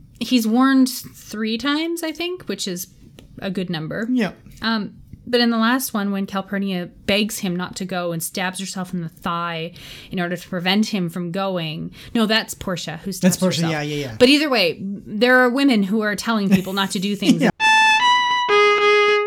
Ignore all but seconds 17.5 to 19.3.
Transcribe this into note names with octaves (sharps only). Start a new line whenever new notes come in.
A5
B5
G#4
G#4